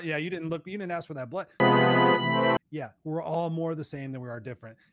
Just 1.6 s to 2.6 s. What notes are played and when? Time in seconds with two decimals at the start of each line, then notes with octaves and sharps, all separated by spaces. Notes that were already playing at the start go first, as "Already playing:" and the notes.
Already playing: C3 F3 G#3 B3 B5
2.15 C3 E3 A3 C4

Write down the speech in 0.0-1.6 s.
Yeah, you didn't look, you didn't ask for that blood.